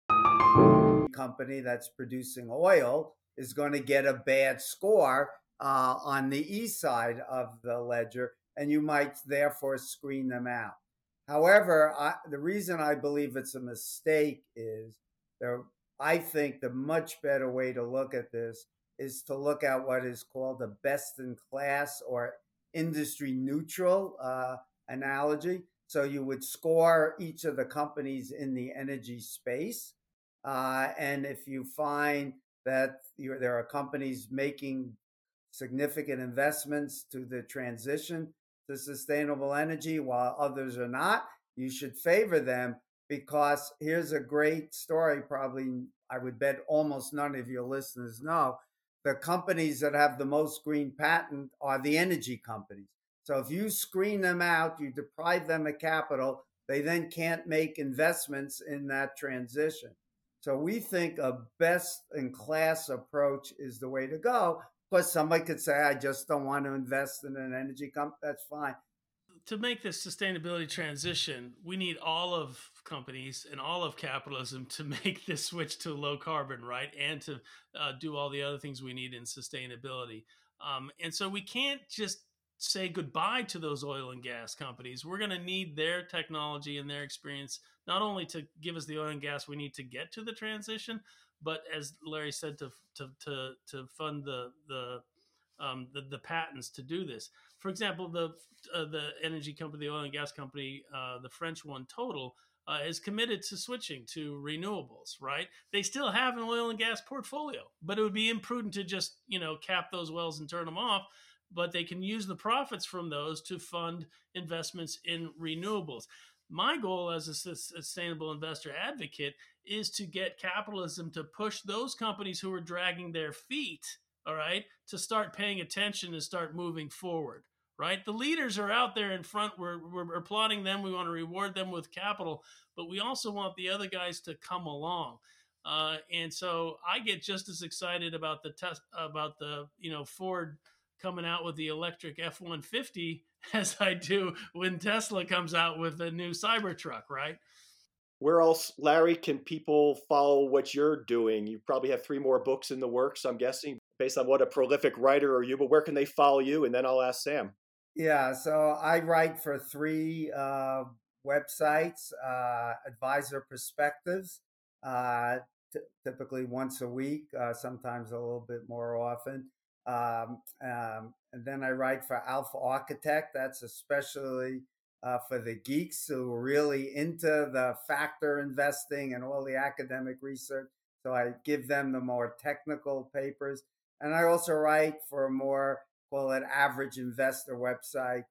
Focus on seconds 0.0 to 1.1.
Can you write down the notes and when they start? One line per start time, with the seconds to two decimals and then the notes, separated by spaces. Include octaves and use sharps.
0.10 D#6
0.25 D6
0.40 C6
0.55 C2 C3 D#3 F#3 A3